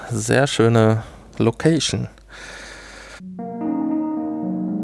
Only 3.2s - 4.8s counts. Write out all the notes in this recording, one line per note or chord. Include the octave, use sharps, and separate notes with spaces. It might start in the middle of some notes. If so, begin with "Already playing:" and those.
Already playing: F#3
A#3
D#4
C#4
D#4
A#3
F#3
G#3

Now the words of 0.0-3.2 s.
Sehr schöne Location.